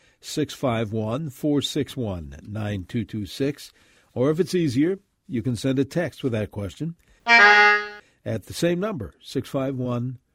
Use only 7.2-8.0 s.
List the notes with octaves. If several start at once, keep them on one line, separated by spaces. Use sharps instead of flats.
A#3
G#3